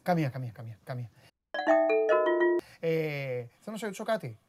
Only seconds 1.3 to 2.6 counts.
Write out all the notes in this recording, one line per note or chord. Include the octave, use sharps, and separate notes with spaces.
D5 F#5
D#4 E5 G5 D#6
A4
F#4 A#4 C5 D#5
F4
F4